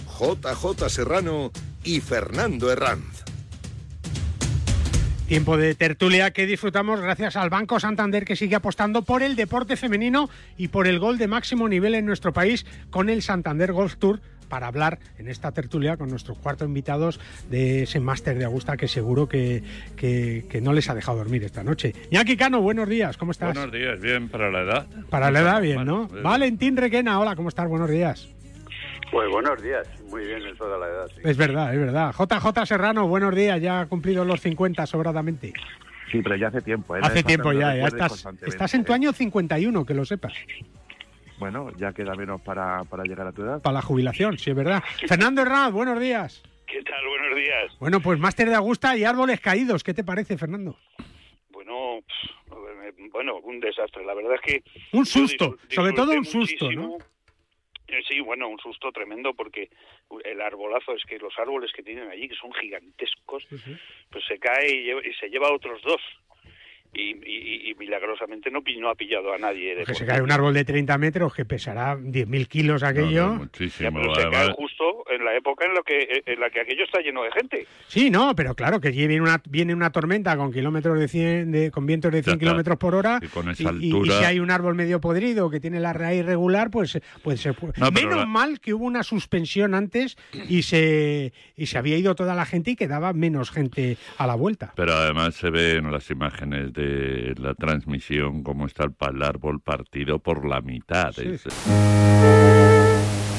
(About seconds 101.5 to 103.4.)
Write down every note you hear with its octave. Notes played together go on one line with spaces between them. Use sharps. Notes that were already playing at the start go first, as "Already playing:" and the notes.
G#2
A4